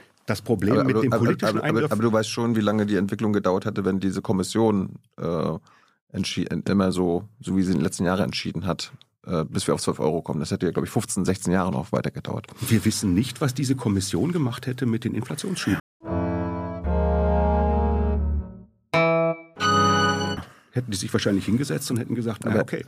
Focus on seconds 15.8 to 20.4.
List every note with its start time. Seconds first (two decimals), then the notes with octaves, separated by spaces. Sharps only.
16.03 F2 G#2 E4
16.84 D2 F3 G#3 A#3
17.70 A1 F#3
18.94 E3
19.60 G2 C#3 E3 D#6 F#6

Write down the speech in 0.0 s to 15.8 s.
das Problem aber, mit dem politischen aber, aber, Eingriff... Aber, du weißt schon, wie lange die Entwicklung gedauert hätte, wenn diese Kommission äh, immer so, so wie sie in den letzten Jahren entschieden hat, äh, bis wir auf 12 Euro kommen. Das hätte ja, glaube ich, 15, 16 Jahre noch weiter gedauert. Wir wissen nicht, was diese Kommission gemacht hätte mit den Inflationsschüben.